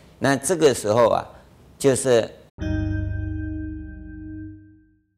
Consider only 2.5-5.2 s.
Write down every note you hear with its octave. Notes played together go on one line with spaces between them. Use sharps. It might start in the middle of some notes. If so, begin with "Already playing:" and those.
G1 D2 G2 F#3 D#4 G6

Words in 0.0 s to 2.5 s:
那这个时候啊，就是